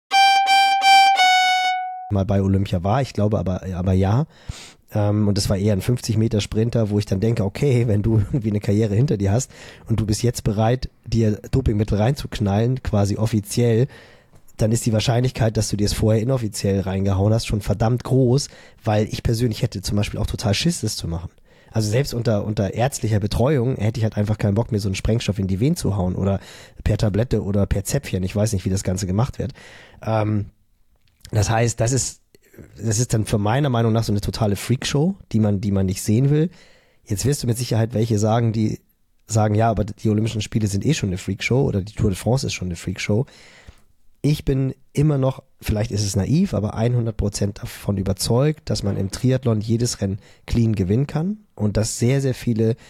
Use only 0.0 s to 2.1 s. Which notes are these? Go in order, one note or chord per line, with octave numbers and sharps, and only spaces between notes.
G5
G5
G5
F#5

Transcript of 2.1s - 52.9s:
mal bei Olympia war. Ich glaube aber, aber ja. Ähm, und das war eher ein 50 Meter Sprinter, wo ich dann denke, okay, wenn du irgendwie eine Karriere hinter dir hast und du bist jetzt bereit, dir Dopingmittel reinzuknallen, quasi offiziell, dann ist die Wahrscheinlichkeit, dass du dir es vorher inoffiziell reingehauen hast, schon verdammt groß, weil ich persönlich hätte zum Beispiel auch total Schiss, das zu machen. Also selbst unter, unter ärztlicher Betreuung hätte ich halt einfach keinen Bock, mir so einen Sprengstoff in die Venen zu hauen oder per Tablette oder per Zäpfchen. Ich weiß nicht, wie das Ganze gemacht wird. Ähm, das heißt, das ist, das ist dann für meiner Meinung nach so eine totale Freakshow, die man, die man nicht sehen will. Jetzt wirst du mit Sicherheit welche sagen, die sagen, ja, aber die Olympischen Spiele sind eh schon eine Freakshow oder die Tour de France ist schon eine Freakshow ich bin immer noch, vielleicht ist es naiv, aber 100% davon überzeugt, dass man im Triathlon jedes Rennen clean gewinnen kann und dass sehr, sehr viele